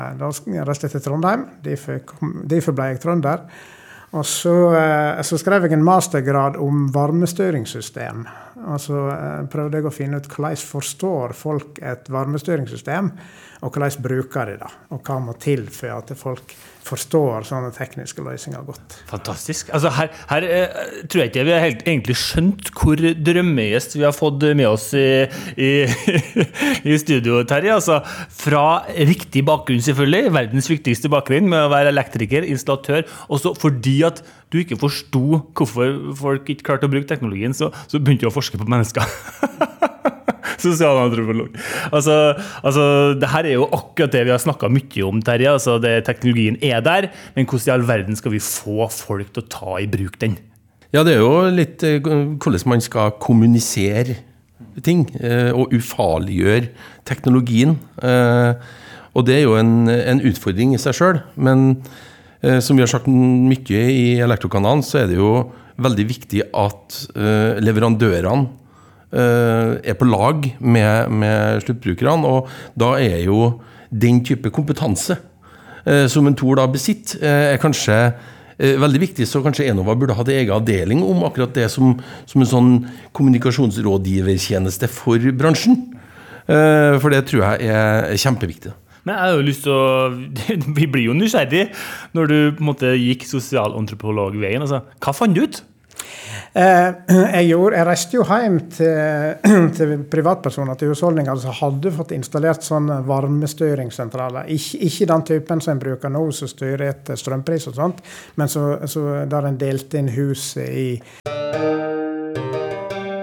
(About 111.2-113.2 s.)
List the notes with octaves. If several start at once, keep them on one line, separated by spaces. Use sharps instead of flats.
D3
D#3
C3
D#3
G3
G3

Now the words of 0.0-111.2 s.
da reiste jeg til Trondheim. Derfor, derfor ble jeg trønder. Og så, eh, så, skrev jeg en mastergrad om varmestyringssystem. Og så eh, prøvde jeg å finne ut hvordan forstår folk et varmestyringssystem, og hvordan bruker de det. Og hva må til for at folk forstår sånne tekniske løsninger godt. Fantastisk. Altså her, her eh, tror jeg ikke vi har helt, egentlig skjønt hvor drømmegjest vi har fått med oss i, i, i studio, Terje. Altså, fra riktig bakgrunn, selvfølgelig. Verdens viktigste bakgrunn med å være elektriker, installatør. Også fordi at du ikke forsto hvorfor folk ikke klarte å bruke teknologien, så, så begynte du å forske på mennesker. sosialantropolog. Altså, altså, det her er jo akkurat det vi har snakka mye om, Terje. Altså, det, teknologien er der, men hvordan i all verden skal vi få folk til å ta i bruk den? Ja, det er jo litt eh, hvordan man skal kommunisere ting, eh, og ufarliggjøre teknologien. Eh, og det er jo en, en utfordring i seg sjøl. Men som vi har sagt mye i Elektrokanalen, så er det jo veldig viktig at leverandørene er på lag med, med sluttbrukerne. Og da er jo den type kompetanse eh, som en Tor da besitter, eh, er kanskje veldig viktig, så kanskje Enova burde hatt egen avdeling om akkurat det som, som en sånn kommunikasjonsrådgivertjeneste for bransjen. For det tror jeg er kjempeviktig. Men jeg har jo lyst til å Vi blir jo nysgjerrig når du på en måte gikk sosialantropologveien. Altså, hva fant du ut? Eh, jeg, gjorde, jeg reiste jo hjem til, til privatpersoner, til husholdninger som hadde fått installert sånne varmestyringssentraler. Ikke, ikke, den typen som en bruker nå, som styrer etter strømpris og sånt, men så, så der en delte inn huset i